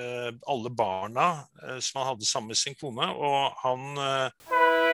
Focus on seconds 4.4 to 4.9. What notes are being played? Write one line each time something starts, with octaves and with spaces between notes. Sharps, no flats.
E4 B4